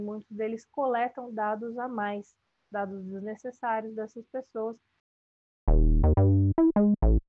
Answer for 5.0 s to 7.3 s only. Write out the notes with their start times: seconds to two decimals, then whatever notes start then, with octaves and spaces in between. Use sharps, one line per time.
5.68 D#1
6.03 D#2
6.17 G2
6.58 E4
6.76 G#3
7.02 A1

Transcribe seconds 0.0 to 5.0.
muitos deles coletam dados a mais, dados desnecessários dessas pessoas